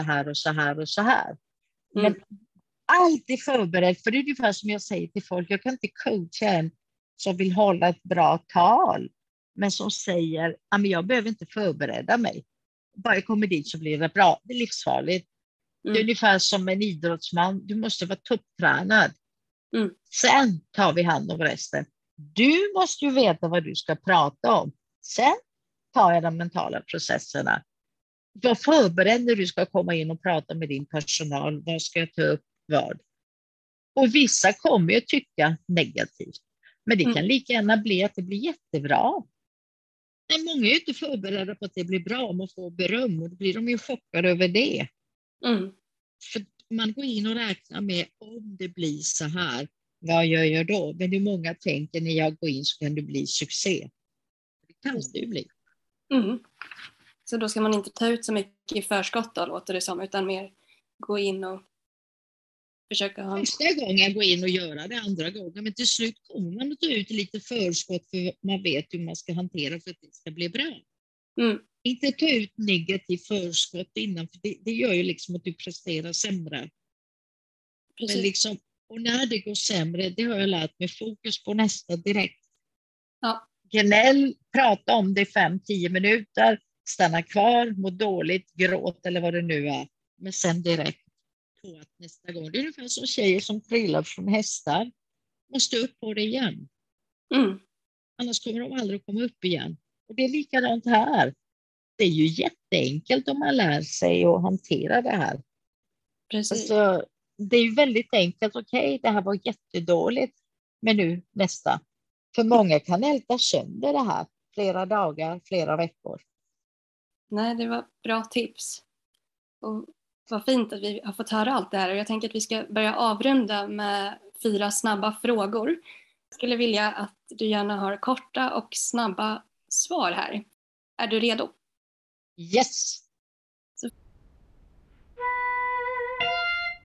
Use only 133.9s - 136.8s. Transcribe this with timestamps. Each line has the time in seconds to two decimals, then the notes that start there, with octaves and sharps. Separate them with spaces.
135.18 B4
136.21 F5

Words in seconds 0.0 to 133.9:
här och så här och så här. Men Mm. alltid förberedd, för det är ungefär som jag säger till folk, jag kan inte coacha en som vill hålla ett bra tal, men som säger, "Ja, men jag behöver inte förbereda mig. Bara jag kommer dit så blir det bra. Det är livsfarligt. Det är Mm. ungefär som en idrottsman, du måste vara topptränad. Mm. Sen tar vi hand om resten. Du måste ju veta vad du ska prata om. Sen tar jag de mentala processerna. Var förberedd när du ska komma in och prata med din personal. Vad ska jag ta upp? Vad? Och vissa kommer ju tycka negativt. Men det kan Mm. lika gärna bli att det blir jättebra. Men många är inte förberedda på att det blir bra om att få beröm och då blir de ju chockade över det. Mm. För man går in och räknar med om det blir så här, vad gör jag då? Men hur många tänker när jag går in så kan det bli succé. Det kan det ju bli. Mm. Så då ska man inte ta ut så mycket i förskott då, låter det som, utan mer gå in och försöka ha... Första gången gå in och göra det, andra gången, men till slut kommer man att ta ut lite förskott för man vet hur man ska hantera för att det ska bli bra. Mm. Inte ta ut negativt förskott innan, för det, det gör ju liksom att du presterar sämre. Men liksom, och när det går sämre, det har jag lärt mig, fokus på nästa direkt. Ja. Gnäll, prata om det i fem, tio minuter, stanna kvar, må dåligt, gråt eller vad det nu är. Men sen direkt på att nästa gång, det är ungefär som tjejer som trillar från hästar, måste upp på det igen. Mm. Annars kommer de aldrig att komma upp igen. Och det är likadant här. Det är ju jätteenkelt om man lär sig att hantera det här. Precis. Alltså, det är ju väldigt enkelt. Okej, det här var jättedåligt, men nu nästa. För många kan älta sönder det här flera dagar, flera veckor. Nej, det var bra tips. Och vad fint att vi har fått höra allt det här och jag tänker att vi ska börja avrunda med fyra snabba frågor. Jag skulle vilja att du gärna har korta och snabba svar här. Är du redo? Yes! Så